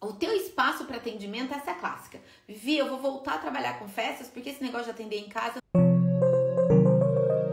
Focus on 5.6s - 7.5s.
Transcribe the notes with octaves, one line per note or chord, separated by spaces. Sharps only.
C3 F3 C#5
C5
C5
C5
C3 D#3 F#3 A#4
C5
C#5
C#5
D#5